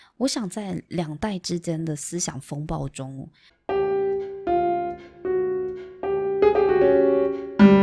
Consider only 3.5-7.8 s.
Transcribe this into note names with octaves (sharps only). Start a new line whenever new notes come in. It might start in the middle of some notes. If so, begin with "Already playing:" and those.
G4
F4
F#4
G4
G#4
G4
F#4
C#4
G3